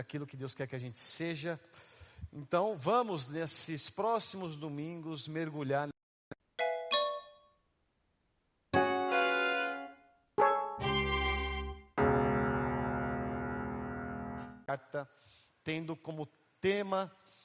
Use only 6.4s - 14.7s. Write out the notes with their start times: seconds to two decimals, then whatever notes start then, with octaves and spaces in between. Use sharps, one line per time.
6.59 B4 E5 F5 G#5
6.91 D5 C#6 D#7
8.73 C#4 F#4 G#4 F#5
9.11 F4 B4 F5
10.38 G#4 A4 C#5
10.79 C#2 G4 C6
11.98 E1 C#2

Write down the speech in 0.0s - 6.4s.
aquilo que Deus quer que a gente seja. Então, vamos nesses próximos domingos mergulhar nessa